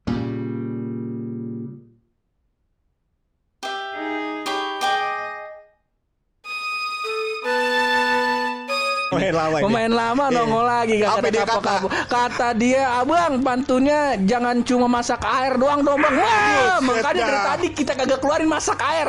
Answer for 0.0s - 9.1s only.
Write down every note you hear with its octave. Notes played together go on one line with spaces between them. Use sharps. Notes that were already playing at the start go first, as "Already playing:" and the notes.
A#2 C#3 G3
G4 E5
D#4 G#4
G4 C#5 B5
G#4 D#5 G5 D6
D#6
A4
B3 B4 A5
C#5 D#6